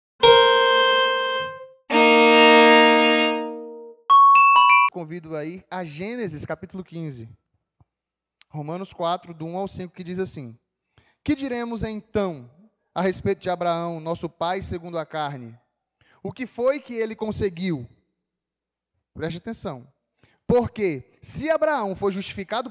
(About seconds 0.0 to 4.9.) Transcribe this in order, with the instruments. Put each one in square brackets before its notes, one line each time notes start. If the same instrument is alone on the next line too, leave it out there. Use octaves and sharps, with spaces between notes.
[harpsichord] A#4 [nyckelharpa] C5
[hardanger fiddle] A#3 D#4
[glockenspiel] C#6
E7
B5
D7